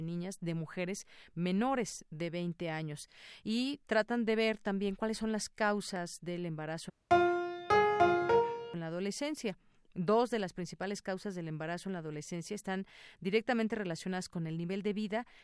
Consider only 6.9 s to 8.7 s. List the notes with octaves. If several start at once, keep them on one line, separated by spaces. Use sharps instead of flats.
F4
G#4
F4
A#4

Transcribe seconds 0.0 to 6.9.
niñas de mujeres menores de 20 años y tratan de ver también cuáles son las causas del embarazo